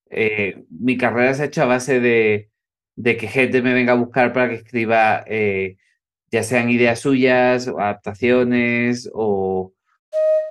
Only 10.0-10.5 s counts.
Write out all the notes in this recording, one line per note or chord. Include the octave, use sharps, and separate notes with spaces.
D#5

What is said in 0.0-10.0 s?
Eh, mi carrera se ha hecho a base de, de, que gente me venga a buscar para que escriba, eh, ya sean ideas suyas, o adaptaciones o,